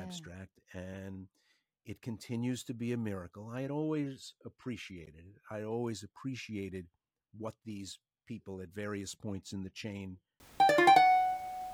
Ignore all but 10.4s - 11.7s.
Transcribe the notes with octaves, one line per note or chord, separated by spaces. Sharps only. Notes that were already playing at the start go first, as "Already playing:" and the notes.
G5
D5
F4
G5
F#5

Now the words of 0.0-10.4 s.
abstract and it continues to be a miracle. I had always appreciated it. I always appreciated what these people at various points in the chain